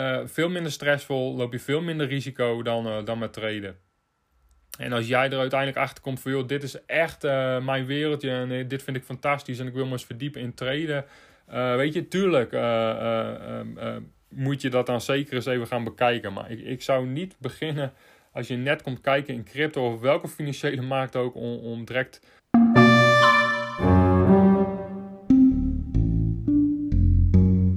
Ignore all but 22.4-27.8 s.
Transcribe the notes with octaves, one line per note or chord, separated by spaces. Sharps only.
A#3
B2 A#3 D5
B5 C6 E6
F#2
G3
C4
D1
A1
D4
F1
F#2